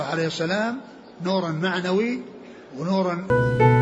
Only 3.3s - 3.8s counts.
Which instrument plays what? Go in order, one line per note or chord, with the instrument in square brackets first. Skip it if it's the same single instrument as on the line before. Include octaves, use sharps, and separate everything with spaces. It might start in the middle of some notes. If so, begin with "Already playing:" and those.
Already playing: [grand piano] C#2 B2 A3 [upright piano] B4
[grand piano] B2 [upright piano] A4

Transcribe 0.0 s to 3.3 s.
عليه السلام نورا معنوي ونورا